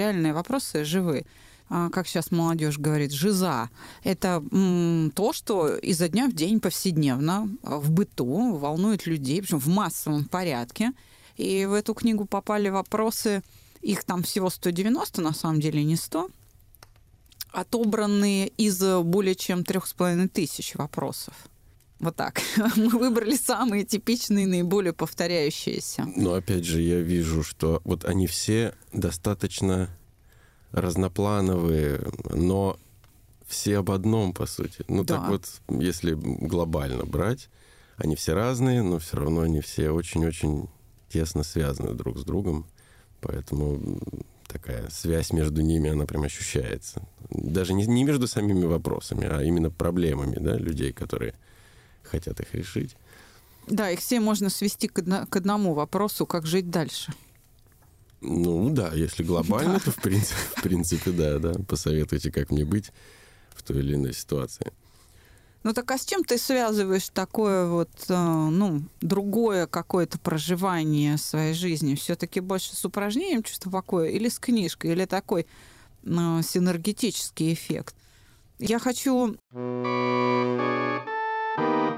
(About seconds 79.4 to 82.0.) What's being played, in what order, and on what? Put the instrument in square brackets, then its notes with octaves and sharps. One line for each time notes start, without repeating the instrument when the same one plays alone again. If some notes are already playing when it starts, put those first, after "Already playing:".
[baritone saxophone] B2
[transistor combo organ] C#5 B5 D6
D4 G#4 C#5
A4
[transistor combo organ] D#3 B3 G4 [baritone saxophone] A#3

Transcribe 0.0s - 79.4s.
реальные вопросы, живые. А, как сейчас молодежь говорит, жиза. Это то, что изо дня в день повседневно в быту волнует людей, причем в массовом порядке. И в эту книгу попали вопросы, их там всего 190, на самом деле не 100, отобранные из более чем трех с половиной тысяч вопросов. Вот так. Мы выбрали самые типичные, наиболее повторяющиеся. Но опять же, я вижу, что вот они все достаточно разноплановые, но все об одном, по сути. Ну, да. так вот, если глобально брать, они все разные, но все равно они все очень-очень тесно связаны друг с другом. Поэтому такая связь между ними, она прям ощущается. Даже не, не между самими вопросами, а именно проблемами да, людей, которые хотят их решить. Да, их все можно свести к, одно, к одному вопросу, как жить дальше. Ну да, если глобально, то в принципе, в принципе, да, да. Посоветуйте, как мне быть в той или иной ситуации. Ну так а с чем ты связываешь такое вот, э, ну, другое какое-то проживание своей жизни? Все-таки больше с упражнением чувства покоя или с книжкой, или такой ну, синергетический эффект? Я хочу